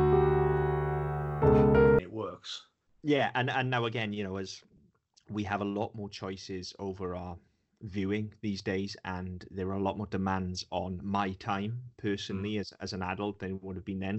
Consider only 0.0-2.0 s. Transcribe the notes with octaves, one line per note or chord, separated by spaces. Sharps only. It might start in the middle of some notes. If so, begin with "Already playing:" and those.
Already playing: D2 F#4
G4
C#2 B2 G#3 A4
A#4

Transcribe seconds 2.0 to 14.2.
It works. Yeah, and and now again, you know, as we have a lot more choices over our viewing these days, and there are a lot more demands on my time personally mm. as as an adult than would have been then.